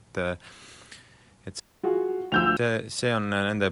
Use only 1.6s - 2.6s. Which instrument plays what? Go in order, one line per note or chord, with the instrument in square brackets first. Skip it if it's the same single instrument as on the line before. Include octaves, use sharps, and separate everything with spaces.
[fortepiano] F4 F#4 G#4
[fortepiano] D2 F3 [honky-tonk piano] E6 G6 F7